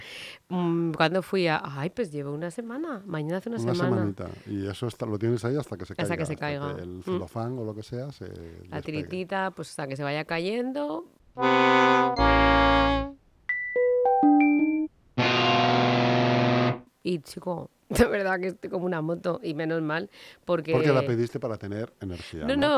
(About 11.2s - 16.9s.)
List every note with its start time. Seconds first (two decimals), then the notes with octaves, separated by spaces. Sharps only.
11.38 C3 B3
12.16 A1 A#3 C#4 C7
13.49 B6
13.76 B4
14.05 G5
14.23 D4
14.40 D7
14.59 D#4
15.19 B2 F4